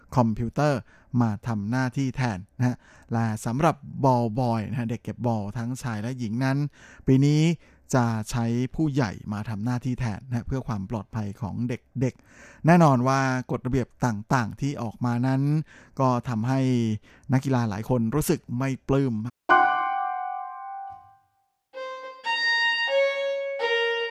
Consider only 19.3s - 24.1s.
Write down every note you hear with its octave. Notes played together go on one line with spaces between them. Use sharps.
F#5 G5 C6 D6 F#6
C5
A#5
C#5
A#4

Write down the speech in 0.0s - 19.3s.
คอมพิวเตอร์มาทำหน้าที่แทนนะฮะและสำหรับบอลบอยนะฮะเด็กเก็บบอลทั้งชายและหญิงนั้นปีนี้จะใช้ผู้ใหญ่มาทำหน้าที่แทนนะเพื่อความปลอดภัยของเด็กๆ แน่นอนว่ากฎระเบียบต่างๆ ที่ออกมานั้นก็ทำให้นักกีฬาหลายคนรู้สึกไม่ปลื้ม